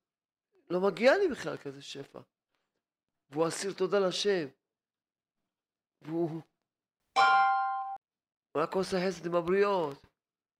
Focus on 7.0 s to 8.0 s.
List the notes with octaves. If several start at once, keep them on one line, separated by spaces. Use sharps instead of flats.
G5 C6 D6 F6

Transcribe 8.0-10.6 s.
רק עושה חסד עם הבריות.